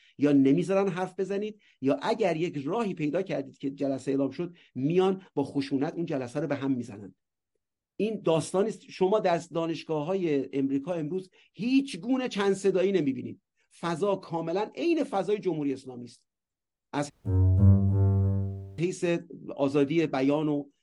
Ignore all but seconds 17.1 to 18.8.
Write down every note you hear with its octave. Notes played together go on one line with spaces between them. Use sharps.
F#2
G2
G2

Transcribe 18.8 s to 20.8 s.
حیث آزادی بیان و